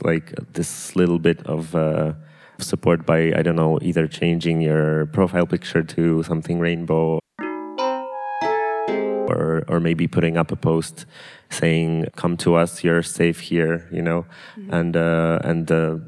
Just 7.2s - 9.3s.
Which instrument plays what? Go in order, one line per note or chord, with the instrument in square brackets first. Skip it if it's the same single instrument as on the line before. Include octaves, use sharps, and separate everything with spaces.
[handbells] A3 D#4 F#4
[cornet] C4 [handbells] C5 A#5 B5
[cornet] G#5
[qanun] E4 A4 [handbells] A#5 B6
[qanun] G#3 C4 G4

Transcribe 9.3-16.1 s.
or or maybe putting up a post saying come to us you're safe here you know mm-hmm. and uh, and the